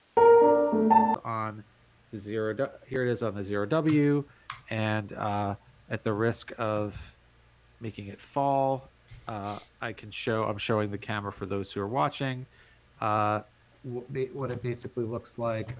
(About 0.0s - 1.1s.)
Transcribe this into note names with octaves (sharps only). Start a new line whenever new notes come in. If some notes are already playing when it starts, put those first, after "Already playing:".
A#4
D4
A3
A5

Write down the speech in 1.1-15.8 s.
on the zero. Here it is on the zero W, and uh, at the risk of making it fall, uh, I can show. I'm showing the camera for those who are watching. Uh, what it basically looks like